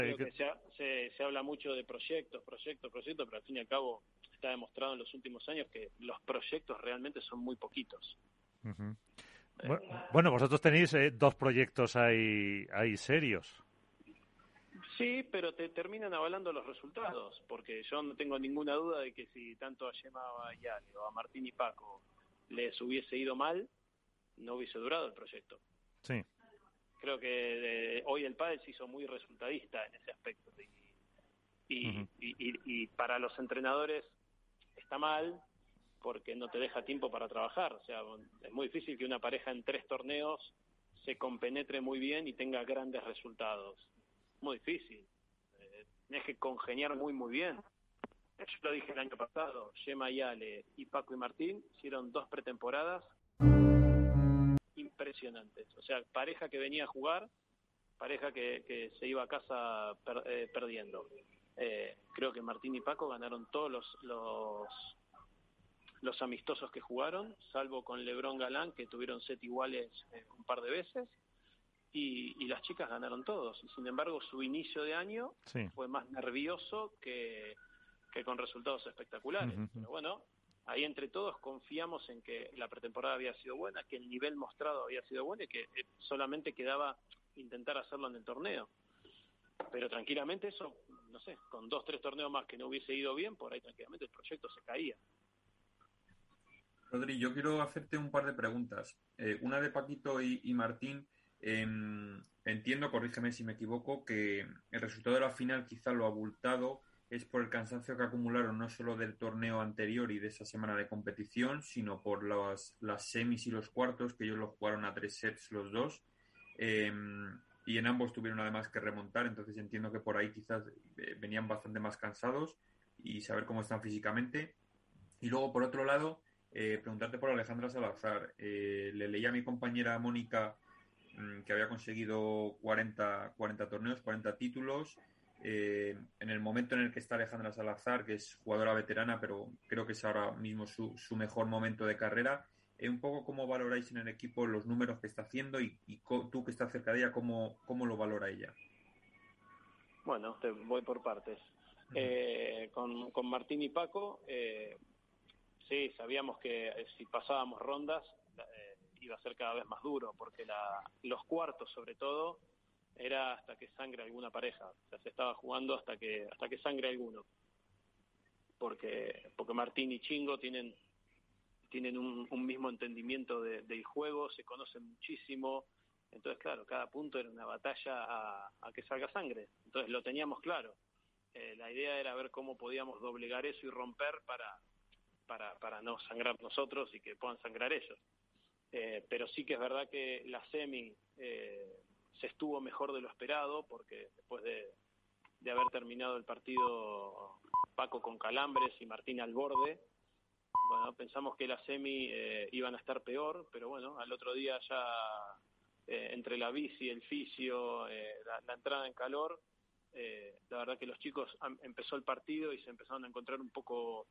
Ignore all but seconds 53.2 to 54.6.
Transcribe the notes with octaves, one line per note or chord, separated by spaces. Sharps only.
C2 D4
C#3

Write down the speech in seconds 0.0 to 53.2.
se, se, habla mucho de proyectos, proyectos, proyectos, pero al fin y al cabo está demostrado en los últimos años que los proyectos realmente son muy poquitos. Eh, bueno, vosotros tenéis eh, dos proyectos ahí, ahí serios. Sí, pero te terminan avalando los resultados, porque yo no tengo ninguna duda de que si tanto a Yema Yale o a Martín y Paco les hubiese ido mal, no hubiese durado el proyecto. Sí. Creo que hoy el pádel se hizo muy resultadista en ese aspecto y, y, para los entrenadores está mal porque no te deja tiempo para trabajar. O sea es muy difícil que una pareja en tres torneos se compenetre muy bien y tenga grandes resultados muy difícil. Eh, tienes que congeniar muy muy bien. Yo lo dije el año pasado Gemma Yale y Paco y Martín hicieron dos pretemporadas